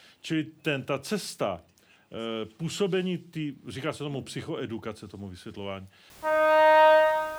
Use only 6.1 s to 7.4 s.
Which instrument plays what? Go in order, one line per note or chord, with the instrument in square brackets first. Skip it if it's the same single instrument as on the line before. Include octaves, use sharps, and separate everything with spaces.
[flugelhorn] D#4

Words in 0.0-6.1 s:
Čili ten, ta cesta e, působení, tý, říká se tomu psychoedukace, tomu vysvětlování,